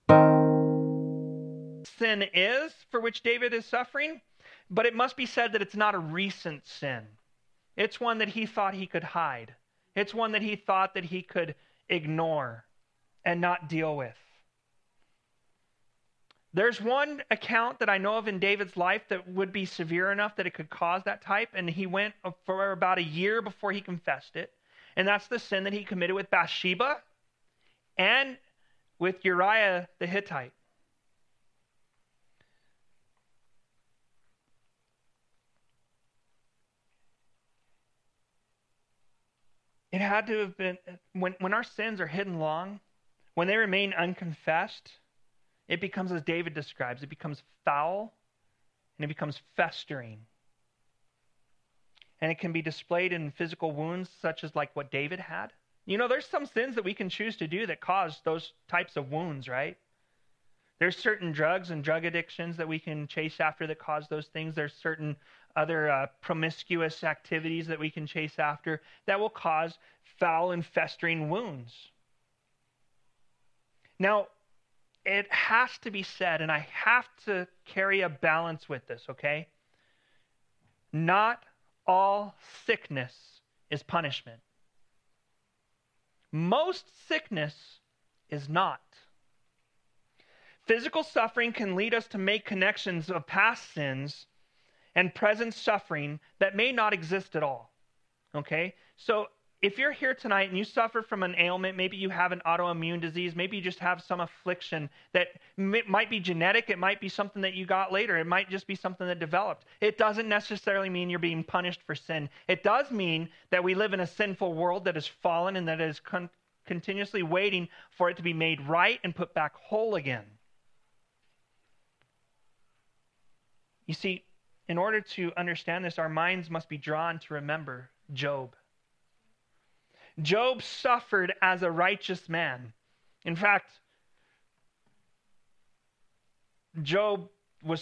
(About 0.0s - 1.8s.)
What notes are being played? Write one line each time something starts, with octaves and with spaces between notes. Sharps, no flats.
D#3 C4 A#4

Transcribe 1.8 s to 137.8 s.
sin is for which David is suffering, but it must be said that it's not a recent sin. It's one that he thought he could hide, it's one that he thought that he could ignore and not deal with. There's one account that I know of in David's life that would be severe enough that it could cause that type, and he went for about a year before he confessed it. And that's the sin that he committed with Bathsheba and with Uriah the Hittite. It had to have been when, when our sins are hidden long, when they remain unconfessed, it becomes, as David describes, it becomes foul and it becomes festering. And it can be displayed in physical wounds, such as like what David had. You know, there's some sins that we can choose to do that cause those types of wounds, right? There's certain drugs and drug addictions that we can chase after that cause those things. There's certain other uh, promiscuous activities that we can chase after that will cause foul and festering wounds. Now, it has to be said, and I have to carry a balance with this, okay? Not all sickness is punishment. Most sickness is not. Physical suffering can lead us to make connections of past sins and present suffering that may not exist at all. Okay? So if you're here tonight and you suffer from an ailment, maybe you have an autoimmune disease, maybe you just have some affliction that might be genetic, it might be something that you got later, it might just be something that developed. It doesn't necessarily mean you're being punished for sin. It does mean that we live in a sinful world that is fallen and that is con- continuously waiting for it to be made right and put back whole again. You see, in order to understand this, our minds must be drawn to remember Job. Job suffered as a righteous man. In fact, Job was